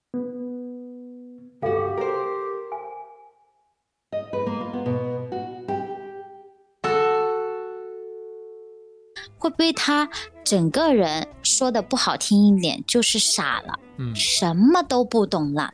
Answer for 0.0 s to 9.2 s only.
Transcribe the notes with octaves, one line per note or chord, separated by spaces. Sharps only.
B3
C#2 G2 F#4 G4 A4 F5 G5
A#4 C5
G#5
D#5
B4
A#3
F4
B3
B2
F#4
G4
F#4 A4